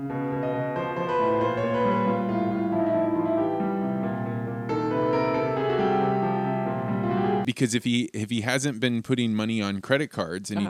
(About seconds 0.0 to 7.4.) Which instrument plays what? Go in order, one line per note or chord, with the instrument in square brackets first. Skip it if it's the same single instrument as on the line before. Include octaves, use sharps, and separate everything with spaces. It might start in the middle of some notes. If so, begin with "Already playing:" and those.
Already playing: [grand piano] C#3
B2
B2
D#5
B2
F3 C5
F3 C5
B4
A2
A#2 C5
C#5
A#2
B4
G3
B4
G3 F4
A2 F4
A2 F4
F3 E4
D#4
E4
F3
E4
F3 F4
E4
E3 G4
G3
C3
A#2
A#2
A#2
D#3 A4
C3 B4
C3 A#4
C3 A4
C3 G#4
F#4
G3 G4
C3
F3
C3
A#2
G3
F4
G3 F#4
G4
G#4